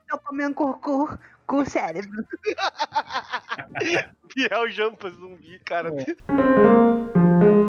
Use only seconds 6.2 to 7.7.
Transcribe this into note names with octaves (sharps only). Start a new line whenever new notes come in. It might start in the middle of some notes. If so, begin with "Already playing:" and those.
C#4
C4
G#3
A#3
F3
G#3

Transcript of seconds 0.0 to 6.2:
Tô comendo curcu com o cérebro. Biel Jampa zumbi, cara.